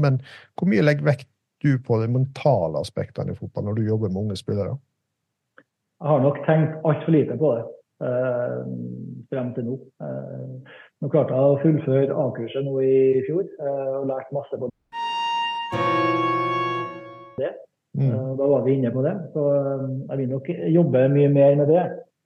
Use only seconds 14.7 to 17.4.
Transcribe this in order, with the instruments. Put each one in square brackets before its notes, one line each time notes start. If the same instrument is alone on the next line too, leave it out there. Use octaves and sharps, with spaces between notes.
[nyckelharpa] A#5
[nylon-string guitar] B2 E3 F3 [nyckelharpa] C#5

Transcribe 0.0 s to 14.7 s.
Men hvor mye legger vekt du på de mentale aspektene i fotball når du jobber med unge spillere? Jeg har nok tenkt altfor lite på det eh, frem til nå. Eh, nå klarte jeg å fullføre A-kurset nå i fjor eh, og lært masse på